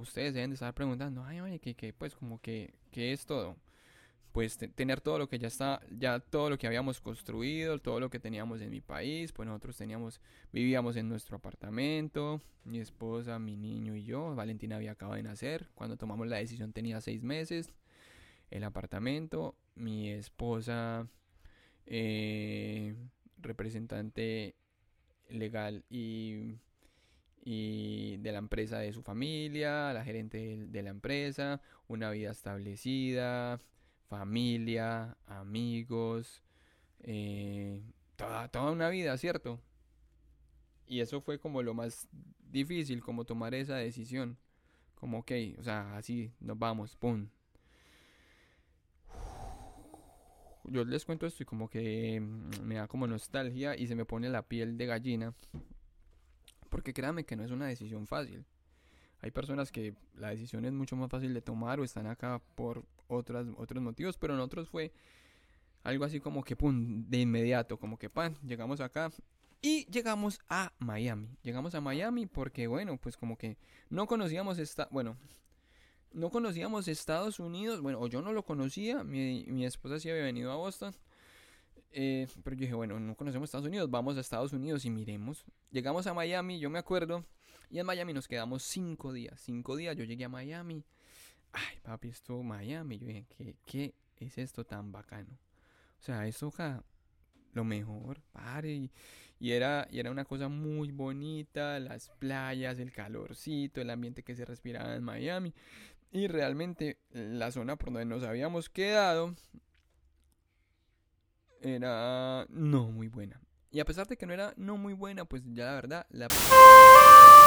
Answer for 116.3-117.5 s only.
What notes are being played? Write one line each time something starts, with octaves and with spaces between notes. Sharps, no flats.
C5
D5